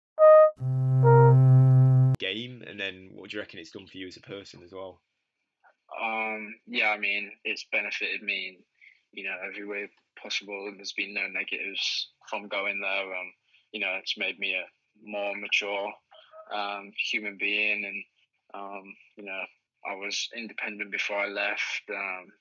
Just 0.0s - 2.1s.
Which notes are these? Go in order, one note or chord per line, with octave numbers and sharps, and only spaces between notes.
D#5
C3
A#4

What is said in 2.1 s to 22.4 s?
game, and then what do you reckon it's done for you as a person as well? Um, yeah, I mean, it's benefited me you know, every way possible. And there's been no negatives from going there. Um, you know, it's made me a more mature um, human being. And, um, you know, I was independent before I left. Um,